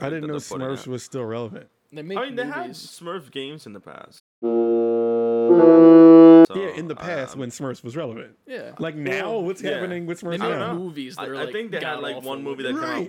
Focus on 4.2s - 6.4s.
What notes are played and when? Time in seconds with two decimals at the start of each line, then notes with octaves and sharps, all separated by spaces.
4.43 A#2
5.50 F3
5.59 E3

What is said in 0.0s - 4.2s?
I didn't that know they're putting Smurfs out. was still relevant. They make I mean, they had movies. Smurf games in the past.